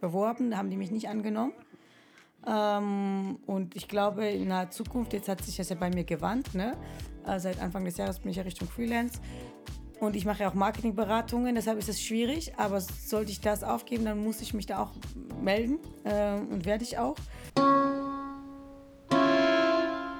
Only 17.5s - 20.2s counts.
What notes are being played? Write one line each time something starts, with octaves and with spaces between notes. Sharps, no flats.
C#4
C#4 E4 F4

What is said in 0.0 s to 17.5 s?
beworben. Da haben die mich nicht angenommen. Ähm, und ich glaube, in naher Zukunft, jetzt hat sich das ja bei mir gewandt, ne? Äh, seit Anfang des Jahres bin ich ja Richtung Freelance. Und ich mache ja auch Marketingberatungen, deshalb ist es schwierig. Aber sollte ich das aufgeben, dann muss ich mich da auch melden äh, und werde ich auch.